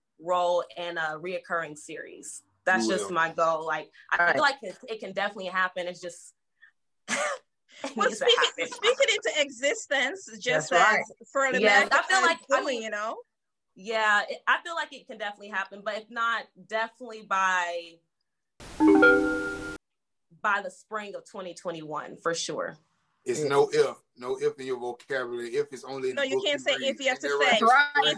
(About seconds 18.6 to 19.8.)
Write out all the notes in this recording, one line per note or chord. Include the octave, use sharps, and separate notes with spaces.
D#4
G4
C#4
B4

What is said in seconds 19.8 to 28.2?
by the spring of 2021 for sure. It's no if, no if in your vocabulary. If it's only no, you can't say if. You have to say that's right.